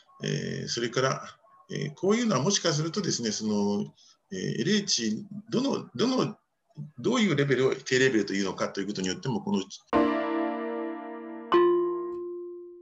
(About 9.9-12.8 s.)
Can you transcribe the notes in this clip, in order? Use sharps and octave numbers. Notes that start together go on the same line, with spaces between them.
A#3 D4 E4 C6
F4 C6